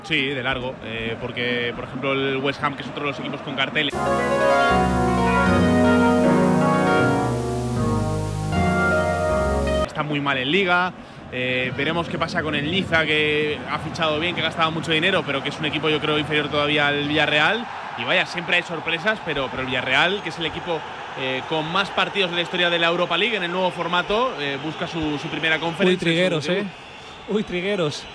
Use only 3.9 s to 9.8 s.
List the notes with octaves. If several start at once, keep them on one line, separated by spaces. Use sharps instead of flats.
D#2 C#3 G#3 B3 F4
C#5
B4
C#5
D#5
F5
D#5
C#2 B2 F#3 B3 F4
F#4
A#4
B4
C#5
F#2 F3 G#3 B3 D#5
A#4
G#2 D#3 F#3 B3 D#4
C#4
D#4
A#4
C#2 B2 A#3
G#1 G#2 D#3
F2 D#3 F#3 A#3 F5
D#5
C#2 C#3 F#3 A#3
D#5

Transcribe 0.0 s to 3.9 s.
Sí, de largo. eh, porque, por ejemplo, el West Ham, que es otro de los equipos con cartel,